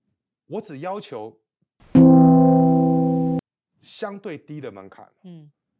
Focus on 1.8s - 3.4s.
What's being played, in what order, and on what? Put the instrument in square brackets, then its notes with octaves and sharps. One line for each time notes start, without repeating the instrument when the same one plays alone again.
[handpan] E3 C4